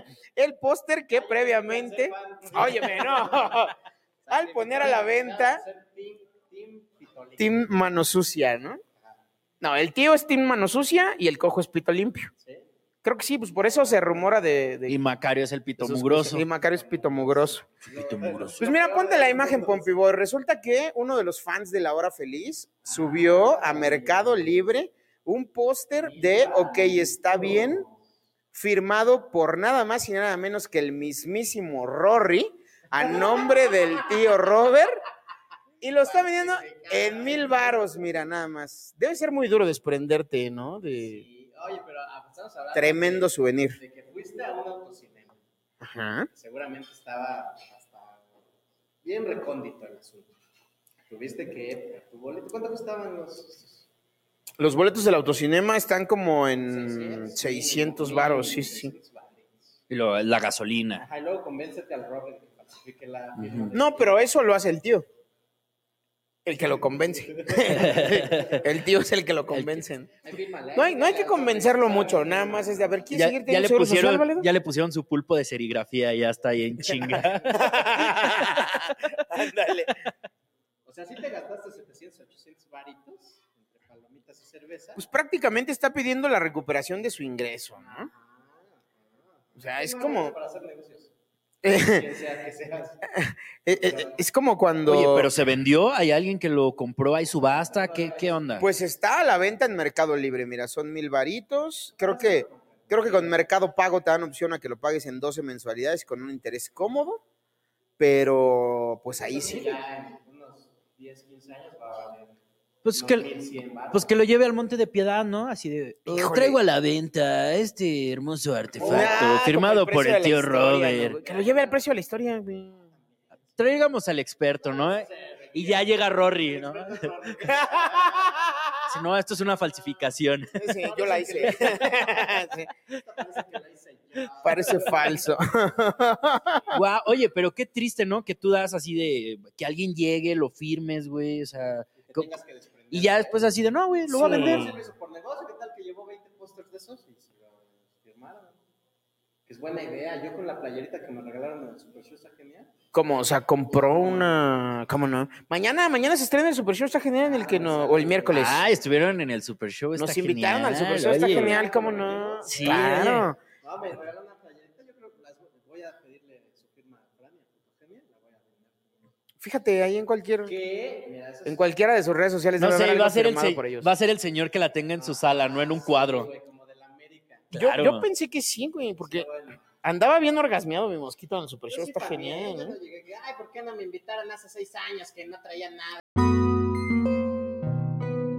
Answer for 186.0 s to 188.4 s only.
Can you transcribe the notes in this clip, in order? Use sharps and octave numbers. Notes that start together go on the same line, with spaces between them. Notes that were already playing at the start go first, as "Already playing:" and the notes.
F#2 A3 B3 F#4 B5 D#6
C7
A#3
C5
B2 D#3
B3 B4